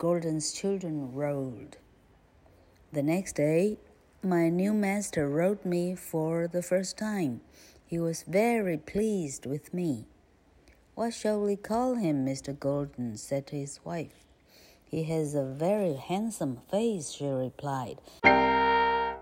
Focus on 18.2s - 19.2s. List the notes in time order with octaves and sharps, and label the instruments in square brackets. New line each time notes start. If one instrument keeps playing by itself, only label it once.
[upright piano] C2 G5 C7 [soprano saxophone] A#4